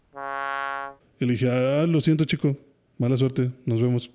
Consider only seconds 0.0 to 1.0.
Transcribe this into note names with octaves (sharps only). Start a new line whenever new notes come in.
C#3